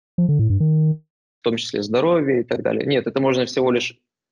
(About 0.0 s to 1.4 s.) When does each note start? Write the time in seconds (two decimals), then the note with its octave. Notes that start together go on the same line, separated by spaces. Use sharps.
0.18 F3
0.29 D3
0.39 A2
0.50 G2
0.60 D#3